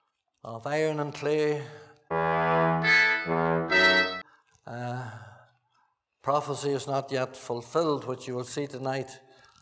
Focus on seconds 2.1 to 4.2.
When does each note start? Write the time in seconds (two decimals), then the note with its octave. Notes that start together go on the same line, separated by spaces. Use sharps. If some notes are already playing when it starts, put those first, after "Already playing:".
Already playing: E2 E3
2.83 B3 E4 A4
3.26 E2 E3
3.69 F#2 F#3 D#4 A4 E5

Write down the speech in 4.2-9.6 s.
Uh, prophecy is not yet fulfilled, which you will see tonight.